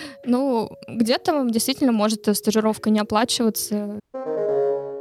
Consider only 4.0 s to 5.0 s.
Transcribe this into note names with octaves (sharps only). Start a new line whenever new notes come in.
C4
D#3
G#3
C#3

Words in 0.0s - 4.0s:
Ну, где-то действительно может стажировка не оплачиваться.